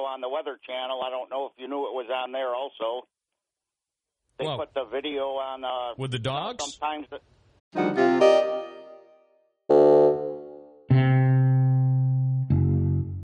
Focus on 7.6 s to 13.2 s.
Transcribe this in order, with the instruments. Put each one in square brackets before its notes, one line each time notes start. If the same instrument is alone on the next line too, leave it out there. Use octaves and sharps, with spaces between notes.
[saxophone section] D2 D#3 F3 G3 D#4 F#5
C3 F4
G4 A#4 D5 D#5
[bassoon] D2
[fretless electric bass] C3
F#1